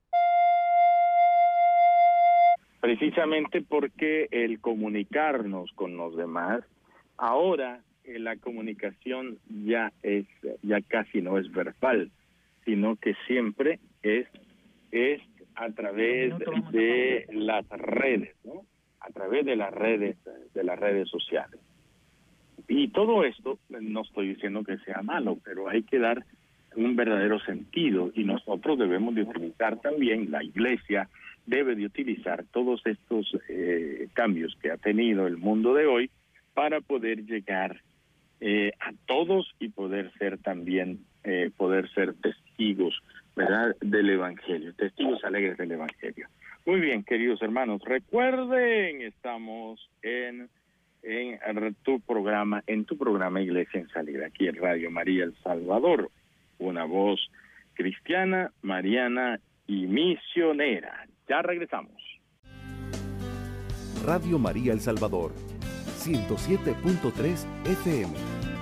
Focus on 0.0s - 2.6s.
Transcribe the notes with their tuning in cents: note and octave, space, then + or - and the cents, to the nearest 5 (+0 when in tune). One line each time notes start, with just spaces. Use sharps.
F5 +0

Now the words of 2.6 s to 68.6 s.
Precisamente porque el comunicarnos con los demás, ahora eh, la comunicación ya es, ya casi no es verbal, sino que siempre es, es a través de las redes, ¿no? A través de las redes, de las redes sociales. Y todo esto, no estoy diciendo que sea malo, pero hay que dar un verdadero sentido y nosotros debemos de utilizar también, la iglesia debe de utilizar todos estos eh, cambios que ha tenido el mundo de hoy para poder llegar eh, a todos y poder ser también, eh, poder ser testigos, ¿verdad?, del Evangelio, testigos alegres del Evangelio. Muy bien, queridos hermanos, recuerden, estamos en en tu programa, en tu programa Iglesia en Salida, aquí en Radio María El Salvador una voz cristiana, mariana y misionera. Ya regresamos. Radio María El Salvador, 107.3 FM,